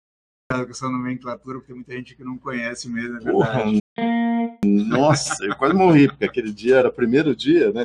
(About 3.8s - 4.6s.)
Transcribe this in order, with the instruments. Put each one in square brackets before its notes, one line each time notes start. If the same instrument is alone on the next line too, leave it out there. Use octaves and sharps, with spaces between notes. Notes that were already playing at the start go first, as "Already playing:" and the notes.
[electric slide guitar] A#3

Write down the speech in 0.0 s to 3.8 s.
Com essa nomenclatura, porque tem muita gente que não conhece mesmo, é Porra, verdade.